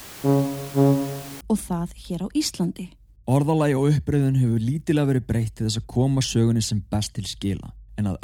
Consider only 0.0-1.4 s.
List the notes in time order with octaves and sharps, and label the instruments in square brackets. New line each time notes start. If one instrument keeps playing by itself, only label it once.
[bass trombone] C#3
C#3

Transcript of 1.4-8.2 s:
og það hér á Íslandi. Orðalagi og uppröðun hefur lítilega verið breytt til þess að koma sögunni sem best til skila. En að